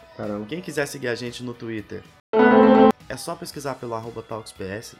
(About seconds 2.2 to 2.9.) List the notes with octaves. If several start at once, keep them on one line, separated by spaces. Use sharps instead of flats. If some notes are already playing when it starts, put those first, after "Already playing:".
A3
B3
A3 C4
A3 C4
A3 C4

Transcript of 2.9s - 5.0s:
é só pesquisar pelo arroba TalksPS.